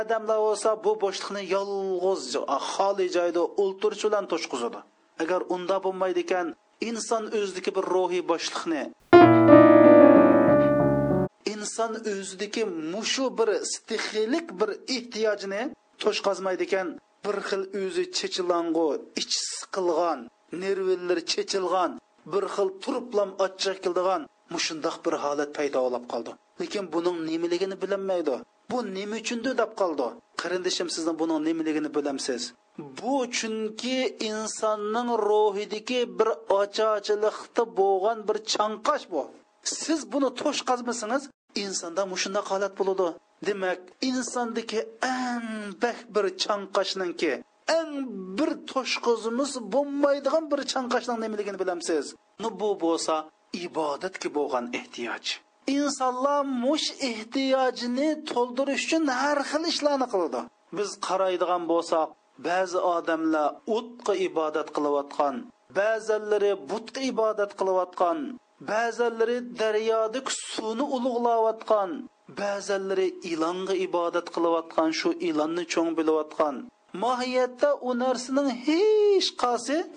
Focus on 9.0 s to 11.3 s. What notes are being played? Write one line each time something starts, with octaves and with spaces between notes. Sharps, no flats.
F4
A#2 E4
D4
A#2 D#4
B3 D4
C#4
G3 D4
D4
C#2 D4
C#2
F#3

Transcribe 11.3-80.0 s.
inson o'zidagi mushu bir stixiylik bir ehtiyojini to'shqazmaydi ekan bir xil o'zi chechilang'u ich siqilgan nervillari chechilgan bir xil turiblam achchiq keldigan mushundoq bir holat paydo bo'lib qoldi. Lekin buning nimaligini bilinmaydi. Bu nima uchundir deb qoldi. Qarindishim sizni buning nimaligini bilamsiz. Bu chunki insonning ruhidagi bir ochochilikda bo'lgan bir chanqash bu. Siz buni to'shqazmasangiz insonda mushunday holat bo'ladi. Demak insondagi eng bak bir chanqashninki eng bir to'shqizimiz bo'lmaydigan bir chanqashning nimaligini bilamsiz. Bu bo'lsa ibodatga bo'lgan ehtiyoj. Insonlar mush ehtiyojini to'ldirish uchun har xil ishlarni qiladi. Biz qaraydigan bo'lsak ba'zi odamlar o'tqa ibodat qilayotgan ba'zilari butga ibodat qilayotgan ba'zanlari daryoda suvni ulug'layotgan ba'zanlari ilonga ibodat qilayotgan shu ilonni cho'ng bilayotgan. Mohiyatda u narsaning hech qaysi